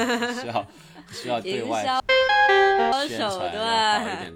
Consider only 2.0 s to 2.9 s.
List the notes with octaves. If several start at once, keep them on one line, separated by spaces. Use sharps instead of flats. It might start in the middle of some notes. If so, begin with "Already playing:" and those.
C5
G#5
G4
A#3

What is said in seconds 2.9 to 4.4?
宣手传好一点。